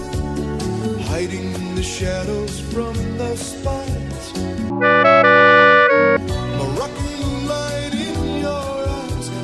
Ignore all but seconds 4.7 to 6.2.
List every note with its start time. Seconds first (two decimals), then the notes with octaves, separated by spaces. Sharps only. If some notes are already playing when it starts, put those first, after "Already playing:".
Already playing: A#2 G3 C#4
4.81 B4 D5
5.02 C#5 E5
5.23 B4 D5
5.88 G2 E3 G3 B3 D4 A#4 C#5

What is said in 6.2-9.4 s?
Moroccan moonlight in your eyes.